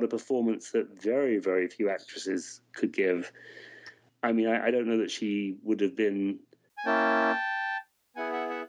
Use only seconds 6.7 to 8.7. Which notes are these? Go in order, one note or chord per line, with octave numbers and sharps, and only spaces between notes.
G#5
A#3 C#4 E4 G5 A5
B3 E4 G#4 F#5 G#5
E5 F#5
E5 F#5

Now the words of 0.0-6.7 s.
a performance that very very few actresses could give. I mean i, I don't know that she would have been